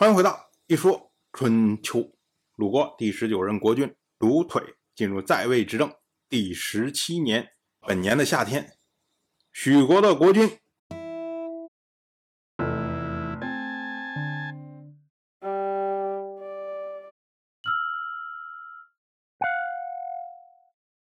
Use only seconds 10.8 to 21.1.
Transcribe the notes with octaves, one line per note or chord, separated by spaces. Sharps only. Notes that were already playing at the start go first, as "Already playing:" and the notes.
E4
F1 E2 A3 E4
C4 G#5 A5
D3
G3
D5
E6 F6 F#7
F5 F#5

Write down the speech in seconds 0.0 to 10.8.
欢迎回到一说春秋。鲁国第十九任国君鲁腿进入在位执政第十七年，本年的夏天，许国的国君